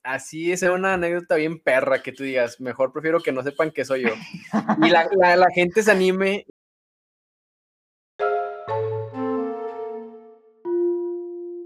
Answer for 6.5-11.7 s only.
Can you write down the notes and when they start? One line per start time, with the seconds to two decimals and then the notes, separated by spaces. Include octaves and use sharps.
8.19 G#4 C5 D#5 F5 E6 F6
8.68 A2 A4 C#5 A5
9.14 C4 A4
9.37 A#3
9.68 A4
10.65 F4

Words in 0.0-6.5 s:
así sea una anécdota bien perra que tú digas, mejor prefiero que no sepan que soy yo. Y la, la, gente se anime,